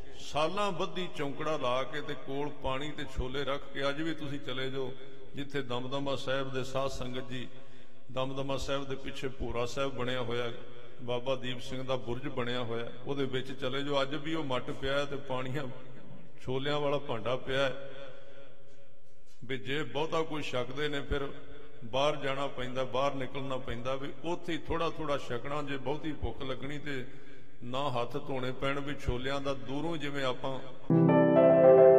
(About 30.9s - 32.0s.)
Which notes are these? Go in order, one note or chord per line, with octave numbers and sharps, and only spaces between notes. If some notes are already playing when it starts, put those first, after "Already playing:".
Already playing: C3 E3 G3
A4 D5
C5 E5
C5 E5
G4 C5
C5 E5